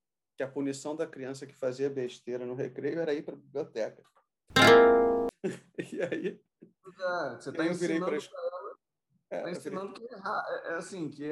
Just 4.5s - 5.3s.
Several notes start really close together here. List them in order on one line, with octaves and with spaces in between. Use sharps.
C4 G#3 F4 E4 A#3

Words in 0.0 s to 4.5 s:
que a punição da criança que fazia besteira no recreio era ir para a biblioteca.